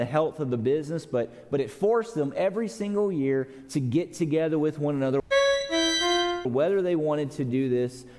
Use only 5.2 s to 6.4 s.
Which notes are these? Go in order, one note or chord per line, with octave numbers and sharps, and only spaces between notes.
C#5 B6
E4 G6 B6
F4